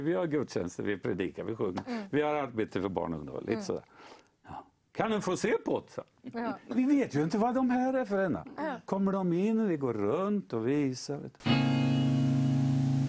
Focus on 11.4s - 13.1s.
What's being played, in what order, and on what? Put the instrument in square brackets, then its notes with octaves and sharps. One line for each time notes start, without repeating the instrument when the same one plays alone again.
[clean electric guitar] A2 C#3 A#3 C4 D#4 G#4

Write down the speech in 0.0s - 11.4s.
Vi har gudstjänster, vi predikar, vi sjunger. Vi har arbete för barn och ungdomar. Lite sådär. Ja. Kan den få se på det? Ja. Vi vet ju inte vad de här är för ena. Kommer de in, vi går runt och visar.